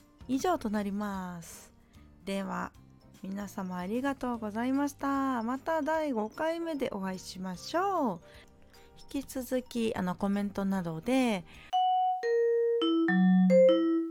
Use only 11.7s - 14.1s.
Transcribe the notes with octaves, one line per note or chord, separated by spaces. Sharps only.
F#5
A#4
E4
F#3
C5
E4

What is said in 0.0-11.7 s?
以上となります。では皆様ありがとうございました。また第5回目でお会いしましょう。引き続きあのコメントなどで